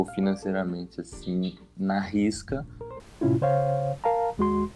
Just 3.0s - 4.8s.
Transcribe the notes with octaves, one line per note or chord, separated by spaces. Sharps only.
A2 C3 C#4 E4 F4
C#3 C5 C#5 F5
A#4 F5 A5 A#5
D#2 G#3 F#4 C6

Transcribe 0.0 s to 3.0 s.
financeiramente assim na risca.